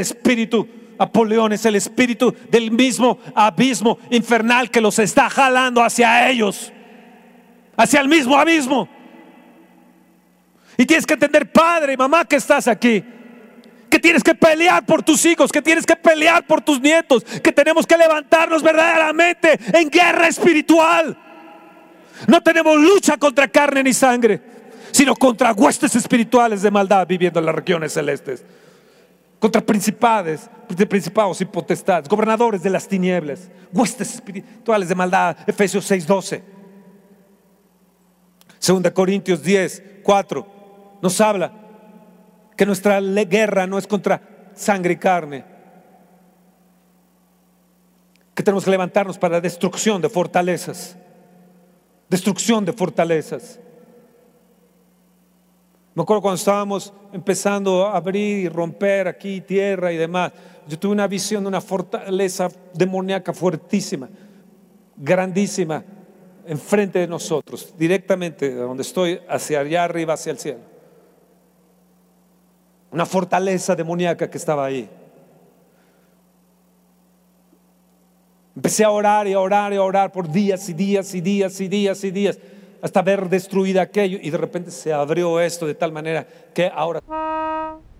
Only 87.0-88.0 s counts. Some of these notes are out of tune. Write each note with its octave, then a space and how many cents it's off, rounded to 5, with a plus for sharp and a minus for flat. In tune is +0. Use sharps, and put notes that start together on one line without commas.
D#4 +25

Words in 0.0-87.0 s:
espíritu Apoleón, es el espíritu del mismo abismo infernal que los está jalando hacia ellos, hacia el mismo abismo. Y tienes que entender, padre mamá, que estás aquí. Que tienes que pelear por tus hijos, que tienes que pelear por tus nietos, que tenemos que levantarnos verdaderamente en guerra espiritual. No tenemos lucha contra carne ni sangre, sino contra huestes espirituales de maldad viviendo en las regiones celestes. Contra principades, principados y potestades, gobernadores de las tinieblas, huestes espirituales de maldad. Efesios 6:12. Segunda Corintios 10, 4 nos habla que nuestra guerra no es contra sangre y carne, que tenemos que levantarnos para destrucción de fortalezas, destrucción de fortalezas. Me acuerdo cuando estábamos empezando a abrir y romper aquí tierra y demás, yo tuve una visión de una fortaleza demoníaca fuertísima, grandísima, enfrente de nosotros, directamente de donde estoy, hacia allá arriba, hacia el cielo una fortaleza demoníaca que estaba ahí. Empecé a orar y a orar y a orar por días y días y días y días y días hasta ver destruido aquello y de repente se abrió esto de tal manera que ahora